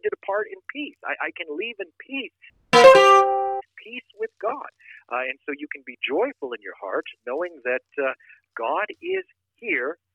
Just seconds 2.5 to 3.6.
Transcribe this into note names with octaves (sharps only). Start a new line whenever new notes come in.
A#3
C5
G4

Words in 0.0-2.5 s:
to depart in peace. I, I can leave in peace,